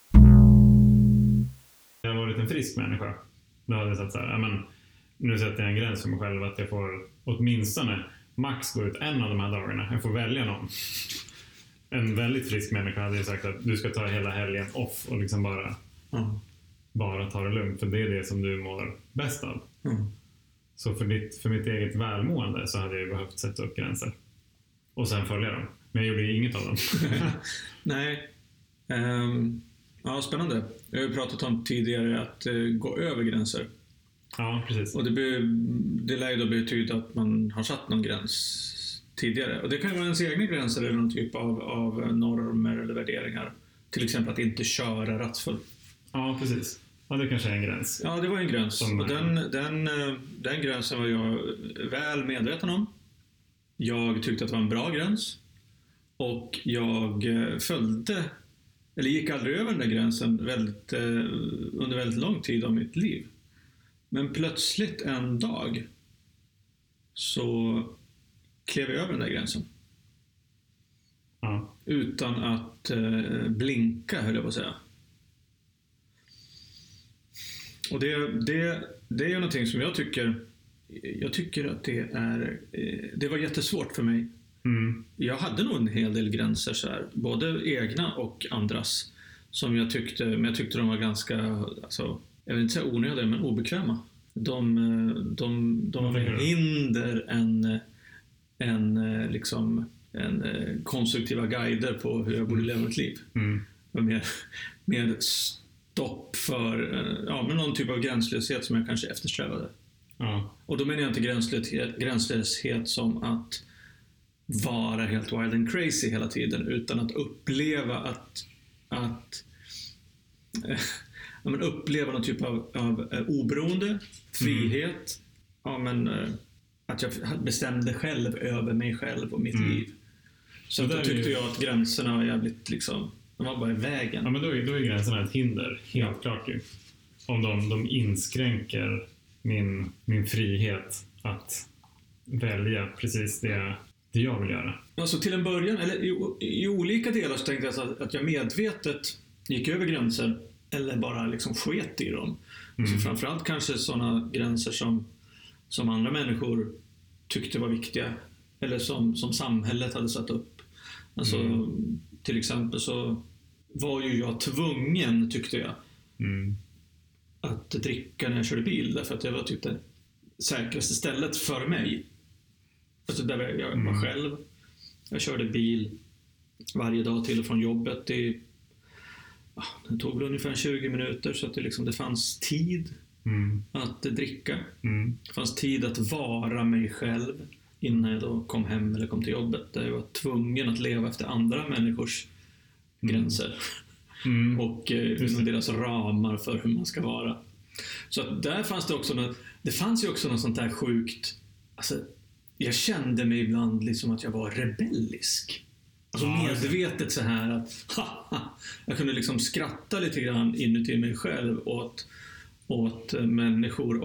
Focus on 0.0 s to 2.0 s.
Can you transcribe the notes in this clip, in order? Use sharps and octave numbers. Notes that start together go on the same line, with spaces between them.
B1 G#3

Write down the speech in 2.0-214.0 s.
jag varit en frisk människa, då hade jag sagt så här, men, nu sätter jag en gräns för mig själv att jag får åtminstone max gå ut en av de här dagarna. Jag får välja någon. En väldigt frisk människa hade ju sagt att du ska ta hela helgen off och liksom bara, Ja. bara ta det lugnt. För det är det som du mår bäst av. Ja. Så för, ditt, för mitt eget välmående så hade jag behövt sätta upp gränser. Och sen följa dem. Men jag gjorde inget av dem. Nej. Ehm, ja, spännande. Jag har ju pratat om tidigare att eh, gå över gränser. ja, precis. Och det, be, det lär ju då betyda att man har satt någon gräns tidigare. Och det kan ju vara ens egna gränser eller någon typ av, av normer eller värderingar. Till exempel att inte köra rattfull. Ja, precis. Ja, det kanske är en gräns. Ja, det var en gräns. Som- och den, den, den gränsen var jag väl medveten om. Jag tyckte att det var en bra gräns. Och jag följde, eller gick aldrig över den där gränsen väldigt, eh, under väldigt lång tid av mitt liv. Men plötsligt en dag så klev över den där gränsen. Ja, Utan att eh, blinka, höll jag på att säga. Och det, det, det är någonting som jag tycker, jag tycker att det är, eh, det var jättesvårt för mig. mm. Jag hade nog en hel del gränser, så här, både egna och andras, som jag tyckte, men jag tyckte de var ganska, alltså, jag vill inte säga onödiga, men obekväma. De, eh, de, de var mer hinder än, än eh, liksom, en eh, konstruktiva guider på hur jag borde leva mitt liv. Mm. Mer, mer stopp för eh, ja, men någon typ av gränslöshet som jag kanske eftersträvade. ja. Och då menar jag inte gränslöshet, gränslöshet som att vara helt wild and crazy hela tiden, utan att uppleva att, att ja, men uppleva någon typ av, av oberoende, frihet, ja, men, att jag bestämde själv över mig själv och mitt Mm. liv. Så då tyckte ju- jag att gränserna var jävligt liksom, de var bara i vägen. Ja, men då är, då är gränserna ett hinder, helt Ja. klart ju. Om de, de inskränker min, min frihet att välja precis det, det jag vill göra. Alltså till en början, eller i, i olika delar så tänkte jag så att, att jag medvetet gick över gränser eller bara liksom sket i dem. Alltså framförallt kanske sådana gränser som, som andra människor tyckte var viktiga. Eller som, som samhället hade satt upp. Alltså, Till exempel så var ju jag tvungen, tyckte jag, Mm. att dricka när jag körde bil därför att det var typ det säkraste stället för mig. Alltså där jag var Mm. själv. Jag körde bil varje dag till och från jobbet. Det, ja, det tog väl ungefär 20 minuter så att det, liksom, det fanns tid Mm. att dricka. Mm. Det fanns tid att vara mig själv innan jag då kom hem eller kom till jobbet. Där jag var tvungen att leva efter andra människors gränser Mm. och eh, inom deras ramar för hur man ska vara. Så att där fanns det också något, det fanns ju också något sånt där sjukt, alltså, jag kände mig ibland liksom att jag var rebellisk. Alltså Ja, medvetet så här att haha, jag kunde liksom skratta lite grann inuti mig själv åt, åt människor